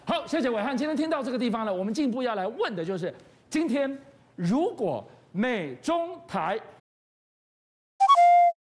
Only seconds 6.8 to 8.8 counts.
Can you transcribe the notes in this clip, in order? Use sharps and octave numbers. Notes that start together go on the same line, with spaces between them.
G5
C#6
F5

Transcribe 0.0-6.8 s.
好，谢谢伟汉。今天听到这个地方了，我们进一步要来问的就是：今天如果美中台。